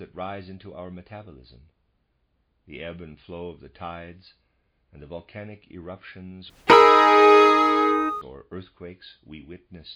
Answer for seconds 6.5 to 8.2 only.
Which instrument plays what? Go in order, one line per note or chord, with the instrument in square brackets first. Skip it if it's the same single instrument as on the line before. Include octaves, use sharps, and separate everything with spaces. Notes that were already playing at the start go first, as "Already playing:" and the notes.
[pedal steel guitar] D#4 B5 E6 [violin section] G#4 [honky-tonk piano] A#4 [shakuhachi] D#6